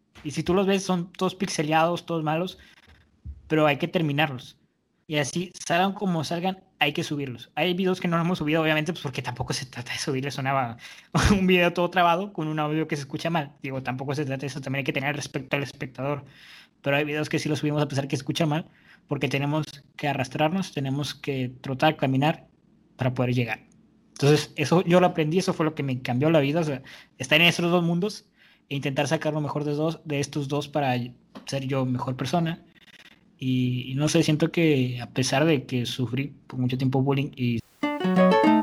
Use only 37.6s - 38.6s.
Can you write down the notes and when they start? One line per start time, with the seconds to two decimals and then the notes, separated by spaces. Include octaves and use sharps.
37.83 D4
38.00 F#3 F#4
38.16 F#3 C#5 D#5
38.31 A4 C#5
38.44 A3 D#4